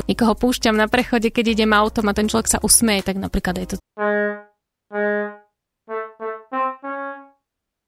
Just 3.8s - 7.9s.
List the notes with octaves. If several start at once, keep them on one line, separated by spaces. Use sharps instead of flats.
G#3
G#3
A3
A3
C4
C#4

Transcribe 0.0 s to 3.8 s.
Nikoho púšťam na prechode, keď idem autom a ten človek sa usmeje, tak napríklad aj